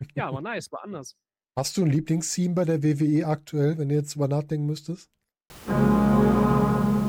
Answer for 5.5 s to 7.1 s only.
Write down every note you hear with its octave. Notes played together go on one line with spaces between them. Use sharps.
B1 C#3 F3 F#3 G#3 A#3